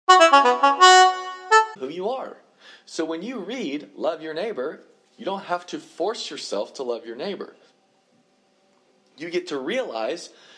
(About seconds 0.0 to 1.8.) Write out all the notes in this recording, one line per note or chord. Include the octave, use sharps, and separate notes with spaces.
F#4
E4
C#4
B3
C#4
F#4
A4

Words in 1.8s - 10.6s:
who you are. So when you read, love your neighbor, you don't have to force yourself to love your neighbor. You get to realize